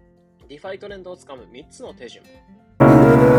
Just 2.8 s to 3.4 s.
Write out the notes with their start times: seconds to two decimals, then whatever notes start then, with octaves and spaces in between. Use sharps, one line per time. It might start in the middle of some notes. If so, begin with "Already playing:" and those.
Already playing: C#2 B2 A#3 C#4 E4
2.89 D#4
3.03 A#4
3.18 B4